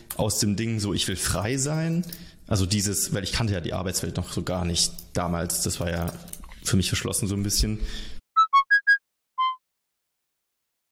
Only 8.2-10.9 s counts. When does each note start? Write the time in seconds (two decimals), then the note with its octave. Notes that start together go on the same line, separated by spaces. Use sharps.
8.37 E6
8.53 C#6
8.71 G#6
8.87 G#6
9.38 C6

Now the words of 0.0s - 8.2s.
aus dem Ding so, ich will frei sein, also dieses, weil ich kannte ja die Arbeitswelt noch so gar nicht damals, das war ja für mich verschlossen so ein bisschen,